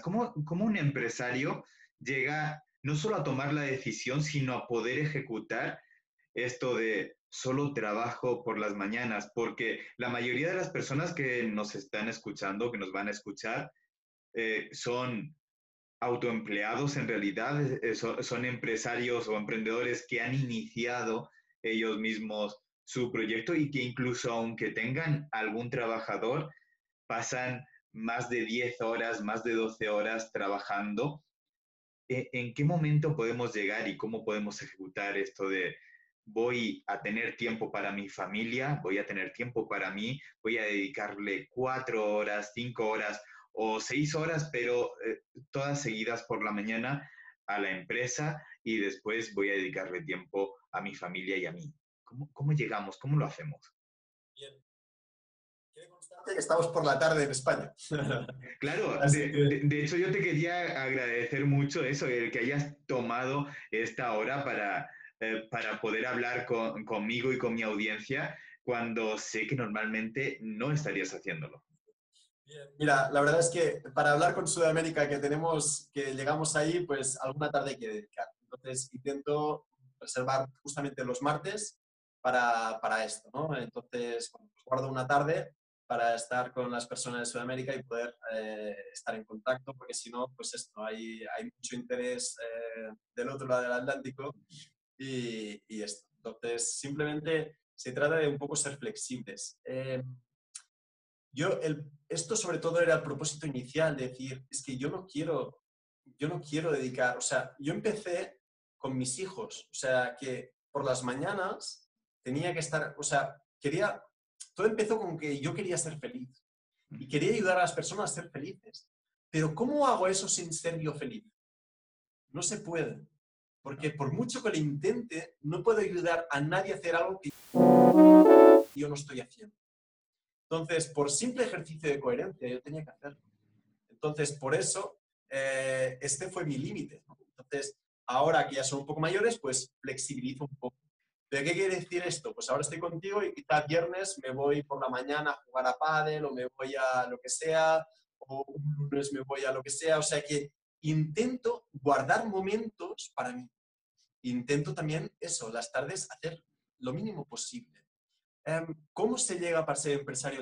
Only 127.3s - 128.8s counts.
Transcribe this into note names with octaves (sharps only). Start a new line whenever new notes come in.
D3 F3 F#3 B3
F#3 D#4
C#4 D4 E4 F#4 A4 C#5